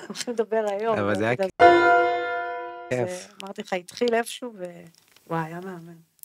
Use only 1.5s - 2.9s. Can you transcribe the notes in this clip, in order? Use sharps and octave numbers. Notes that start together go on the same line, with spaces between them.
F4 B4 F5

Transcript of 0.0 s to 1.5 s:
לדבר היום. אבל זה היה כיף.